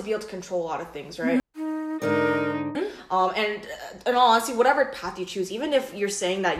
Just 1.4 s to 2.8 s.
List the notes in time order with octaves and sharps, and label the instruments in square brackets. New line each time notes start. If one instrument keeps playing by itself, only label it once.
[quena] D#4
[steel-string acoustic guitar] G#2 D3 D5 [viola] D#4 [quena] A#4